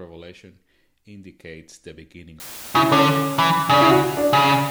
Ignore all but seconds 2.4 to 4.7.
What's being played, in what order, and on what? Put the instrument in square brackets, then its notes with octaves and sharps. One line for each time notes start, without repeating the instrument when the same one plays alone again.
[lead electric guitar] C#3 [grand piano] E4
[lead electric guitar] D3 [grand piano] C#4
[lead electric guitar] E3
[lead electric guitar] C#3 [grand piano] D4
[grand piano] E4
F#4
D4
[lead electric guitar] C#3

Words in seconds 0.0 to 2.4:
Revelation indicates the beginning